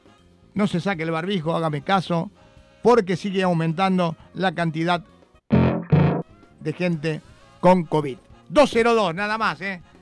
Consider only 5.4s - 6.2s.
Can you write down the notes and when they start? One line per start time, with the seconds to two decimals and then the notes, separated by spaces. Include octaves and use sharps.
5.52 F2 C3 F3 A3
5.92 F#2 D3 F3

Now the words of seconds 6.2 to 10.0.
de gente con COVID. 202, nada más, ¿eh?